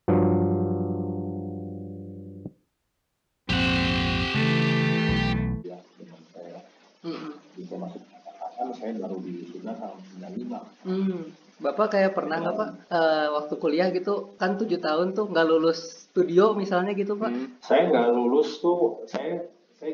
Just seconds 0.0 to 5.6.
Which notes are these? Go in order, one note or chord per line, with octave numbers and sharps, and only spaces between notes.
G2 F3 F#3
A#1 F2 G#2 C4 G4 F#5
C#3 E3 A3
B1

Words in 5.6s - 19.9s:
ya dengan saya hmm, bisa masuk kan saya baru di sudah tahun 95 hmm. Bapak kayak pernah nggak Pak eh, waktu kuliah gitu kan tujuh tahun tuh nggak lulus studio misalnya gitu Pak? Hmm. saya nggak lulus tuh saya saya